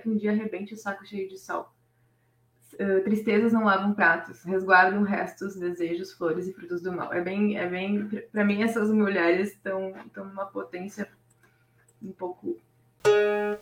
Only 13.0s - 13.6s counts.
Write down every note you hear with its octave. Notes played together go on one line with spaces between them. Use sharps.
G#3